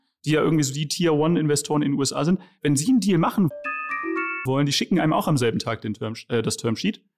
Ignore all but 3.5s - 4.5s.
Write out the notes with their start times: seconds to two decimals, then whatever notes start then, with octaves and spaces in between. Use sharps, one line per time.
3.51 D5
3.64 D#6 G#6 A6 D#7 E7
3.89 D6 A#6 D7
4.03 E4 F#4
4.16 C#6 F6 A6 C#7 E7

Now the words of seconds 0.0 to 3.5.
die ja irgendwie so die Tier-One-Investoren in den USA sind, wenn sie einen Deal machen